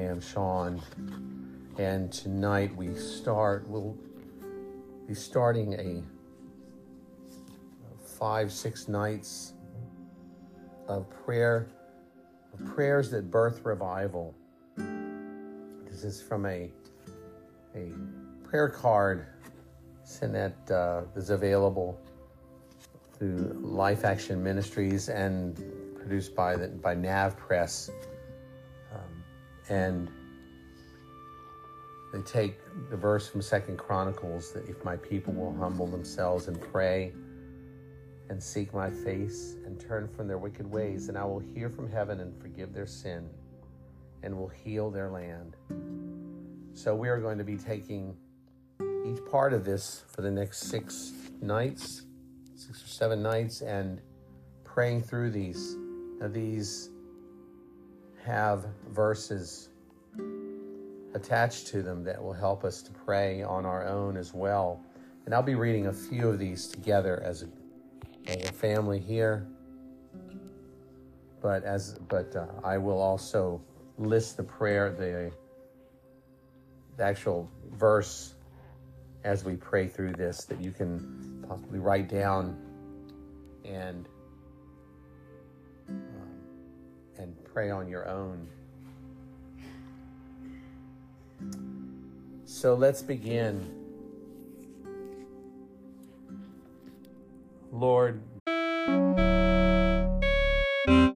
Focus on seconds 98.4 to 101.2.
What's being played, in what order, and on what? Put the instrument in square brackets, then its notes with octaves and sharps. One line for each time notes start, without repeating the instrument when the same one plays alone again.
[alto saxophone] E4
[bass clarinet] F#3 [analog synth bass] C#4
[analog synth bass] D1 [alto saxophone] E4
[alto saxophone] C#5
[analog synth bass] E2 [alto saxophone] G3 [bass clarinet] C4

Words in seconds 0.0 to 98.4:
am Sean, and tonight we start. We'll be starting a five, six nights of prayer, of prayers that birth revival. This is from a a prayer card sent that uh, is available through Life Action Ministries and produced by the, by Nav Press, um, and they take the verse from Second Chronicles that if my people will humble themselves and pray and seek my face and turn from their wicked ways, then I will hear from heaven and forgive their sin and will heal their land. So we are going to be taking each part of this for the next six nights, six or seven nights, and praying through these. These have verses attached to them that will help us to pray on our own as well. And I'll be reading a few of these together as a, as a family here. But as but uh, I will also list the prayer, the, the actual verse as we pray through this that you can possibly write down and and pray on your own. So let's begin. Lord,